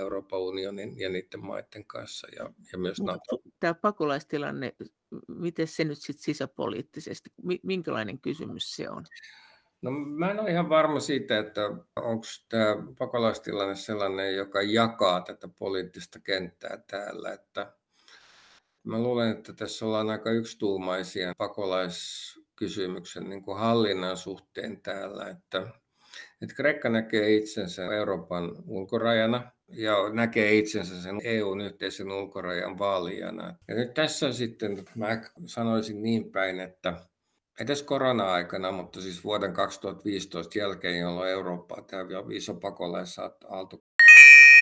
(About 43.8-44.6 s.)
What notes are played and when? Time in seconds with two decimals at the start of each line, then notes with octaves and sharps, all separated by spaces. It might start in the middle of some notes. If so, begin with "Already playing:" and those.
43.99 A#6
44.08 D#7
44.17 D7